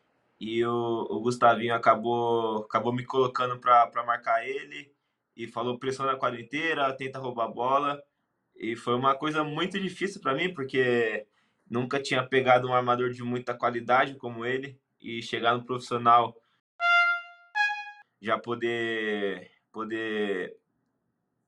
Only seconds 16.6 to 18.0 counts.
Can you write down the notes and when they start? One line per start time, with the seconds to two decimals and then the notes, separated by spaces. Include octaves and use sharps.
16.81 F5
17.56 G#5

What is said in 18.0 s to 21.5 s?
já poder poder